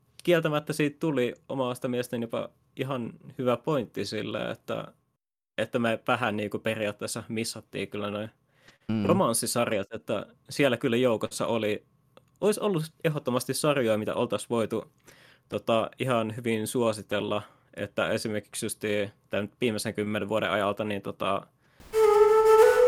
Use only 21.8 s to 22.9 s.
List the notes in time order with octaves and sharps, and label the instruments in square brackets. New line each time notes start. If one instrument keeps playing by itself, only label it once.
[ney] A4
G#4
A4
A4
A4
A4
B4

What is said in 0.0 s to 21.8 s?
kieltämättä siitä tuli omasta mielestäni jopa ihan hyvä pointti sillä, että, että me vähän niin kuin periaatteessa missattiin kyllä noin Mm. romanssisarjat, että siellä kyllä joukossa oli, olisi ollut ehdottomasti sarjoja, mitä oltaisiin voitu tota, ihan hyvin suositella, että esimerkiksi just tämän viimeisen kymmenen vuoden ajalta, niin tota,